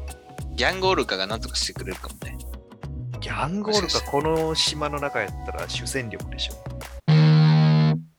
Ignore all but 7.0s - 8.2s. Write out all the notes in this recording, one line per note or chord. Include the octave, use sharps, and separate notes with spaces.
D#2 D#3